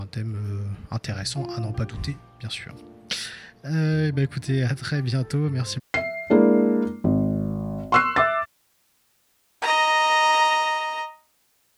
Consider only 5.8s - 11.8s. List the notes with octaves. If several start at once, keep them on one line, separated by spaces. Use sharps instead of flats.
E5 C7
G#3 A#3 D4 E4
G#1
C6 C#6 E6 F#6 C7
E5 D6 A6
D#5 A#5